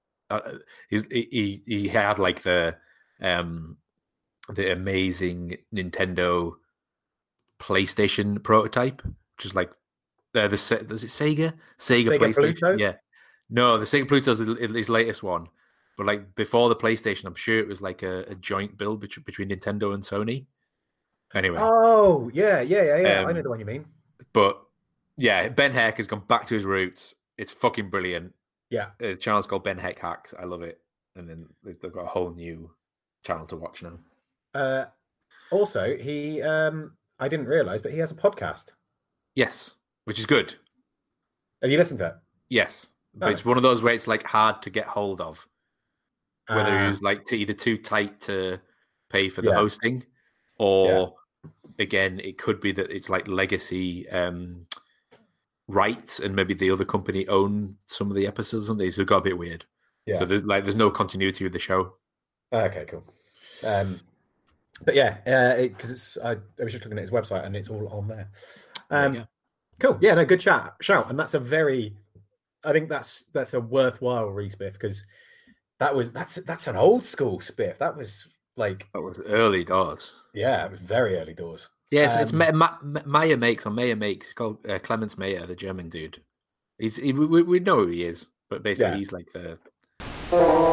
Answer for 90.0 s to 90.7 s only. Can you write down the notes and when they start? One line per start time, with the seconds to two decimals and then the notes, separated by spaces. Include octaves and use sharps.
90.32 F3
90.40 E3
90.48 D#3
90.55 E3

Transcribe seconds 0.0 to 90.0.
Uh, he's, he he had like the um the amazing Nintendo PlayStation prototype, which is like uh, the Se- was it Sega Sega, Sega PlayStation? Pluto? Yeah, no, the Sega Pluto's his latest one. But like before the PlayStation, I'm sure it was like a, a joint build between, between Nintendo and Sony. Anyway, Oh yeah, yeah, yeah, yeah. I Um, know the one you mean. but yeah, Ben Heck has gone back to his roots. It's fucking brilliant. Yeah. Uh, The channel's called Ben Heck Hacks. I love it. And then they've got a whole new channel to watch now. Uh, also, he um, I didn't realize, but he has a podcast. Yes, which is good. Have you listened to it? Yes, but it's one of those where it's like hard to get hold of. Whether Ah, he was like to either too tight to pay for the Yeah. hosting, or again, it could be that it's like legacy um, rights, and maybe the other company own some of the episodes. And so it got a bit weird. Yeah. So there's like there's no continuity with the show. Okay, cool. Um, but yeah, because it's I, I was just looking at his website and it's all on there. Um, go. cool. Yeah, no, good chat, shout, and that's a very, I think that's that's a worthwhile respiff because that was that's that's an old school spiff. That was Like, That was early doors. yeah, it was very early doors. Yeah, it's, it's Um, Ma- Ma- Mayer makes or Mayer makes. Called uh, Clemens Mayer, the German dude. He's he, we, we know who he is, but basically Yeah. he's like the